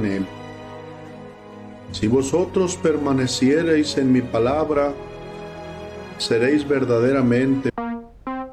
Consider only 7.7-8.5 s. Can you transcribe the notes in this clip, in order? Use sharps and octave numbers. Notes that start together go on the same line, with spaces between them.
A#3
C4